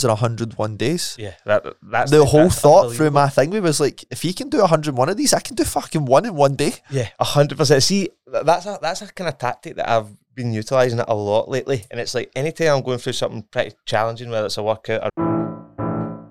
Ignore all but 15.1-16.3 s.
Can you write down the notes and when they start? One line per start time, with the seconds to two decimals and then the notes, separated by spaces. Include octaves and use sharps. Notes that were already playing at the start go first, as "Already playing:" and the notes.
15.17 A#1 A2 E3
15.78 A#1 A2 E3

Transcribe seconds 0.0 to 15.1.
in hundred and one days. Yeah, that that's the whole that's thought through my thing was like, if he can do 101 of these, I can do fucking one in one day. Yeah, a hundred percent. See, that's a that's a kind of tactic that I've been utilising it a lot lately. And it's like anytime I'm going through something pretty challenging, whether it's a workout, a